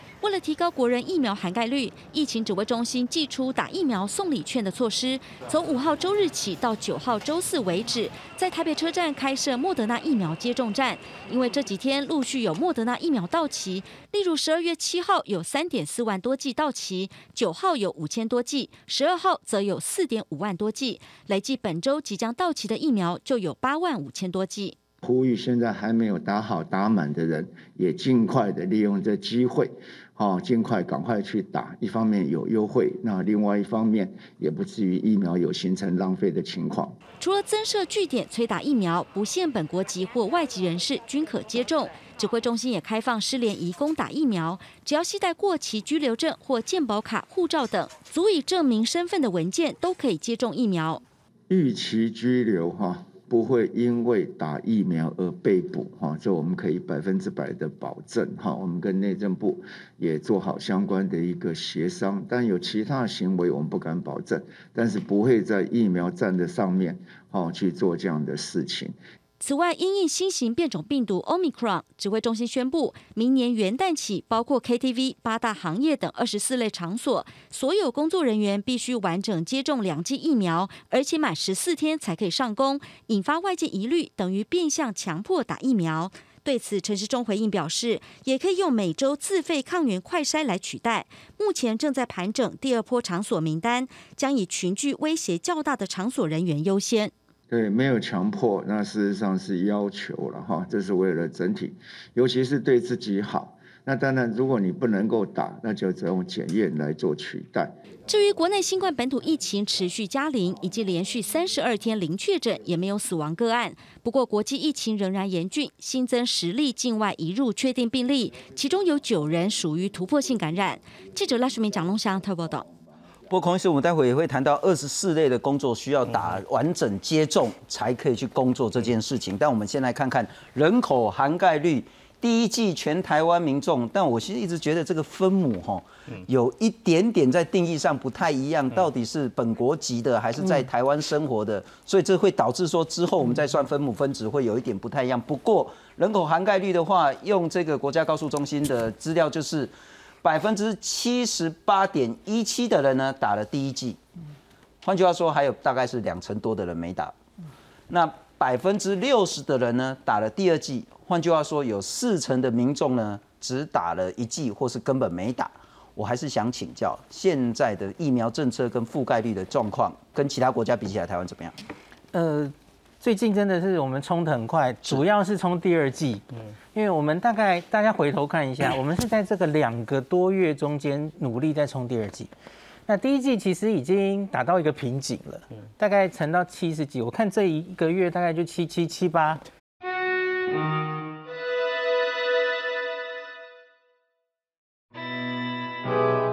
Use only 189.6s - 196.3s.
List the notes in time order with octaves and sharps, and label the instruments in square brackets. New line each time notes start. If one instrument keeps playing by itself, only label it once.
[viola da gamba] F#4
D#3
[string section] B4 E5 D#6 F#6 A6
[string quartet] B2 A6 [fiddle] E4
[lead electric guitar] B1 [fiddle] G#3 [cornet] G4 [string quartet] G#4 B4 E5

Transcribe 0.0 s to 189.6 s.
为了提高国人疫苗涵盖率，疫情指挥中心寄出打疫苗送礼券的措施。从五号周日起到九号周四为止，在台北车站开设莫德纳疫苗接种站。因为这几天陆续有莫德纳疫苗到期，例如十二月七号有三点四万多剂到期，九号有五千多剂，十二号则有四点五万多剂，累计本周即将到期的疫苗就有八万五千多剂。呼吁现在还没有打好打满的人，也尽快的利用这机会。哦，尽快赶快去打，一方面有优惠，那另外一方面也不至于疫苗有形成浪费的情况。除了增设据点催打疫苗，不限本国籍或外籍人士均可接种。指挥中心也开放失联移工打疫苗，只要携带过期居留证或健保卡、护照等足以证明身份的文件，都可以接种疫苗。逾期居留，哈。不会因为打疫苗而被捕，哈，这我们可以百分之百的保证，哈，我们跟内政部也做好相关的一个协商，但有其他行为我们不敢保证，但是不会在疫苗站的上面，哈，去做这样的事情。此外，因应新型变种病毒 Omicron，指挥中心宣布，明年元旦起，包括 KTV、八大行业等二十四类场所，所有工作人员必须完整接种两剂疫苗，而且满十四天才可以上工，引发外界疑虑，等于变相强迫打疫苗。对此，陈时中回应表示，也可以用每周自费抗原快筛来取代。目前正在盘整第二波场所名单，将以群聚威胁较大的场所人员优先。对，没有强迫，那事实上是要求了哈，这是为了整体，尤其是对自己好。那当然，如果你不能够打，那就只用检验来做取代。至于国内新冠本土疫情持续加零，以及连续三十二天零确诊，也没有死亡个案。不过，国际疫情仍然严峻，新增十例境外移入确定病例，其中有九人属于突破性感染。记者赖淑明、蒋龙祥特报道。不过，孔医师，我们待会也会谈到二十四类的工作需要打完整接种才可以去工作这件事情。但我们先来看看人口涵盖率，第一季全台湾民众。但我其实一直觉得这个分母哈，有一点点在定义上不太一样，到底是本国籍的还是在台湾生活的？所以这会导致说之后我们再算分母分值会有一点不太一样。不过人口涵盖率的话，用这个国家高速中心的资料就是。百分之七十八点一七的人呢打了第一剂，换句话说，还有大概是两成多的人没打。那百分之六十的人呢打了第二剂，换句话说，有四成的民众呢只打了一剂，或是根本没打。我还是想请教，现在的疫苗政策跟覆盖率的状况，跟其他国家比起来，台湾怎么样？呃。最近真的是我们冲的很快，主要是冲第二季，嗯，因为我们大概大家回头看一下， 我们是在这个两个多月中间努力在冲第二季，那第一季其实已经达到一个瓶颈了，嗯，大概沉到七十几，我看这一个月大概就七七七八，